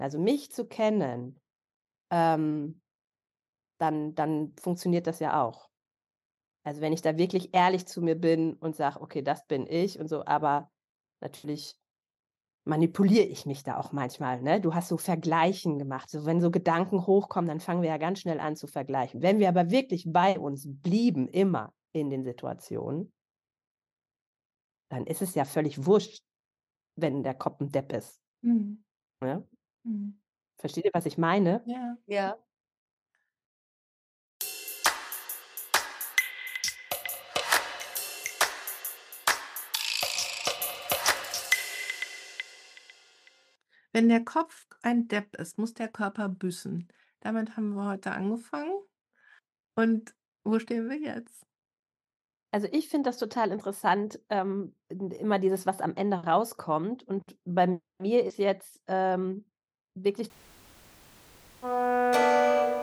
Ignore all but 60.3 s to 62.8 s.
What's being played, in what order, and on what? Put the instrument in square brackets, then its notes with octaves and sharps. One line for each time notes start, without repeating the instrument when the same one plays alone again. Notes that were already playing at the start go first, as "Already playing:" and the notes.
[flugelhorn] B3
[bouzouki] A#3 D4 E4